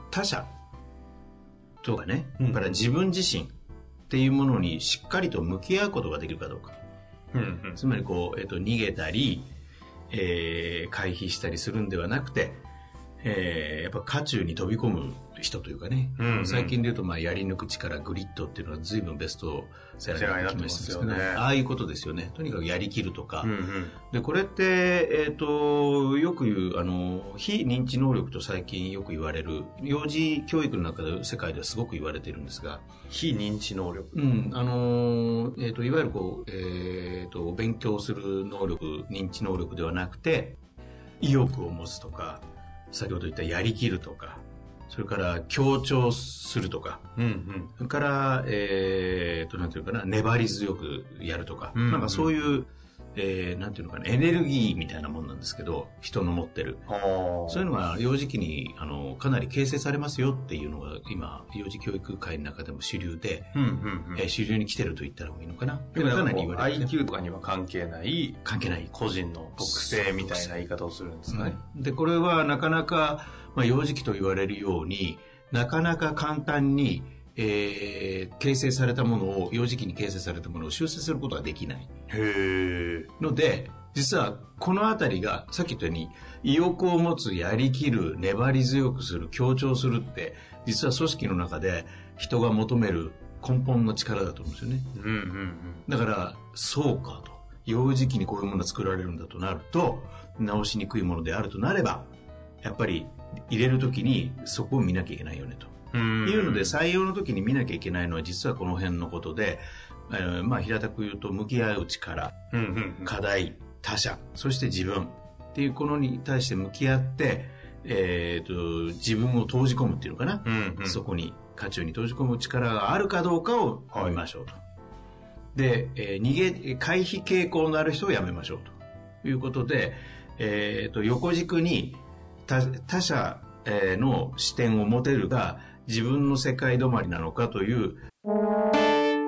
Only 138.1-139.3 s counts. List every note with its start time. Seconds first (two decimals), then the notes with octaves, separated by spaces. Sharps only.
138.26 G#3 A3
138.73 D4 A4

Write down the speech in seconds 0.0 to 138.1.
他者とかね、うんだから自分自身っていうものにしっかりと向き合うことができるかどうか。うんうん。つまりこう、えっ、と、逃げたり、えー回避したりするんではなくて、えーやっぱ渦中に飛び込む人というかね、うんうん。最近で言うと、まあ、やり抜く力、グリッドっていうのは随分ベストセラーになってきましたけどね。ああいうことですよね。とにかくやりきるとか、うんうん。で、これって、えっ、と、よく言う、あの、非認知能力と最近よく言われる、幼児教育の中で、世界ではすごく言われてるんですが、非認知能力。うん、あの、えっ、と、いわゆるこう、えっ、と、勉強する能力、認知能力ではなくて、意欲を持つとか、先ほど言ったやりきるとか、それから強調するとか、うんうん。それから、えー、と、なんていうかな、粘り強くやるとか、うんなんかそういう、えー、なんていうのかな、エネルギーみたいなもんなんですけど、人の持ってる。はそういうのが幼児期に、あの、かなり形成されますよっていうのが、今、幼児教育界の中でも主流で、うんうんうん。えー主流に来てると言ったらいいのかな？でもかなり言われてる、IQ とかには関係ない、関係ない。個人の特性みたいな言い方をするんですかね。で、これはなかなか、まあ、幼児期と言われるように、なかなか簡単に、えー形成されたものを、幼児期に形成されたものを修正することができない。ので、実はこのあたりが、さっき言ったように、意欲を持つ、やりきる、粘り強くする、強調するって、実は組織の中で人が求める根本の力だと思うんですよね。うんうんうん。だから、そうかと。幼児期にこういうものが作られるんだとなると、直しにくいものであるとなれば、やっぱり入れるときにそこを見なきゃいけないよねと。うんいうので、採用の時に見なきゃいけないのは実はこの辺のことで、えーまあ平たく言うと向き合う力。課題、他者、そして自分っていうこのに対して向き合って、えっ、と、自分を投じ込むっていうのかな？うんうん。そこに、渦中に閉じ込む力があるかどうかを見ましょうと。で、えー逃げ、回避傾向のある人をやめましょうということで、えっ、と、横軸に他他者、えーの視点を持てるが、自分の世界止まりなのかという、